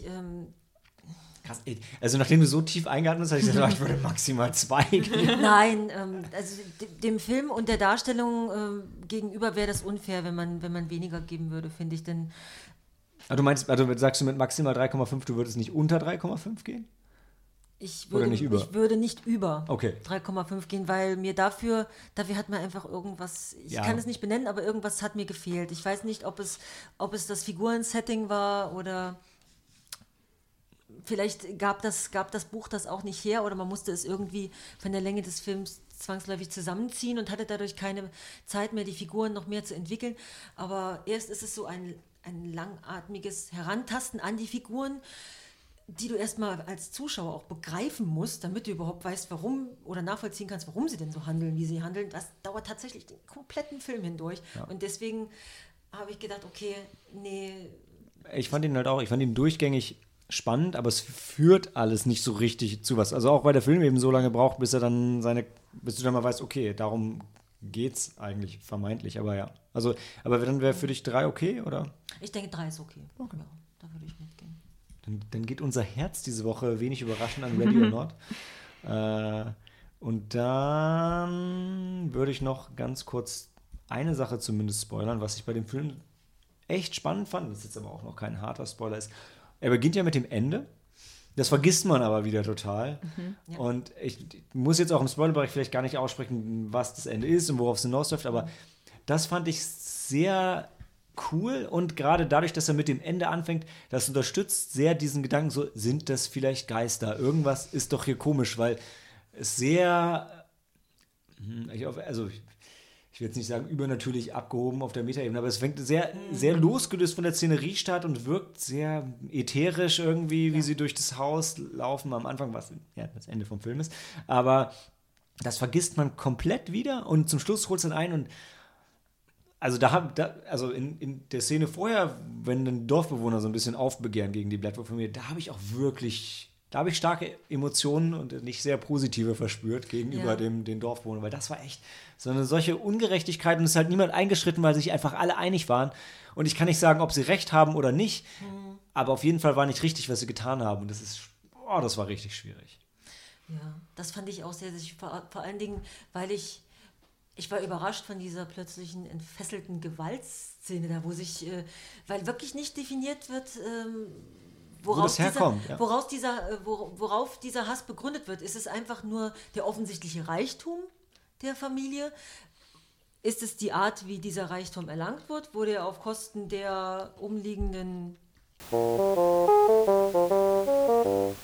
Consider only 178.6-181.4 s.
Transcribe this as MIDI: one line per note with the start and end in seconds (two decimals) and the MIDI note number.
178.73 178.97 46
178.98 179.15 55
179.16 179.44 53
179.48 179.68 68
179.68 179.82 57
179.87 180.07 55
180.14 180.24 53
180.31 180.61 55
180.67 180.87 61
180.88 181.04 58
181.05 181.28 43